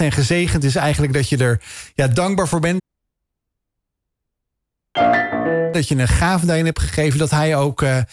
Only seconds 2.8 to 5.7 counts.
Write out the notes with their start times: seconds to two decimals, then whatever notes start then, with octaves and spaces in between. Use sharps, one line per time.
4.95 A#1 D5 F5 G7
5.13 A6 B6
5.32 A#1
5.45 E3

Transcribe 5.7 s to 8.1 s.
Dat je een gave daarin hebt gegeven. Dat hij ook